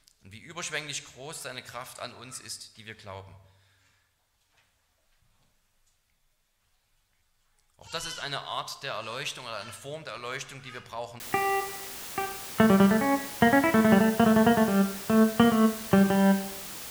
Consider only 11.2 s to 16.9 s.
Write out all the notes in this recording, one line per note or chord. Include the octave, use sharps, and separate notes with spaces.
G4
G4
A3
G3
G3
A3
C#4
A#3
C#4
E4
A3
A3
G3
A3
A#3
A3
A3
A#3
A3
G3
A3
A#3
A3
G3
G3